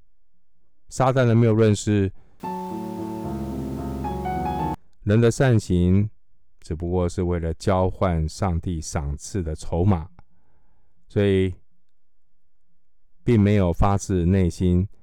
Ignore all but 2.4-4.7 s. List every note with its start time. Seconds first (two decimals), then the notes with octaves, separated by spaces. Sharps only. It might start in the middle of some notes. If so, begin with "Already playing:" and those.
2.43 F#3 A5
2.70 A2
2.98 A2
3.24 C#2
3.51 C3
3.77 C#2
4.04 F#3 G#5
4.25 F#5
4.32 E2
4.45 G#5
4.58 D#3 A5